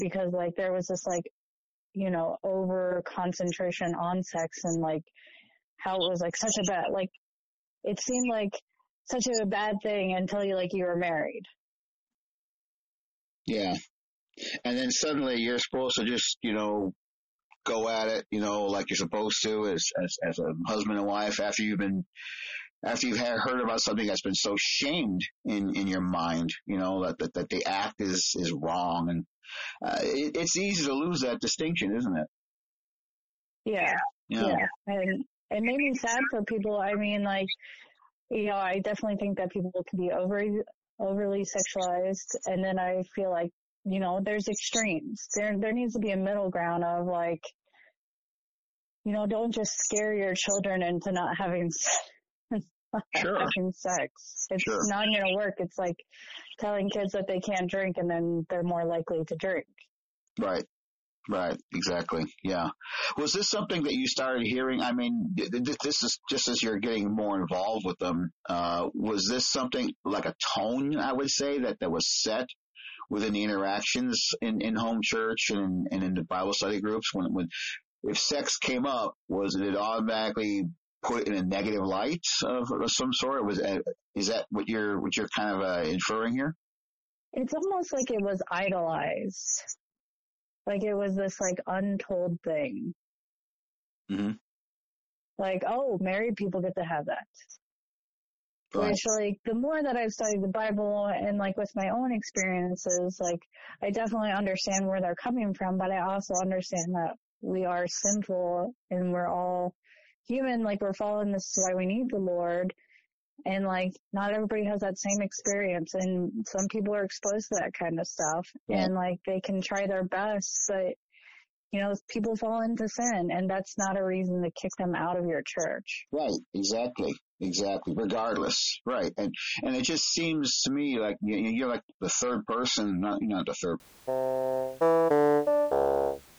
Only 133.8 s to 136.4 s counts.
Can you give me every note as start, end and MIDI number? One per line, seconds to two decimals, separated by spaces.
134.08 134.71 48
134.81 135.10 52
135.10 135.39 50
135.47 135.65 62
135.71 136.11 37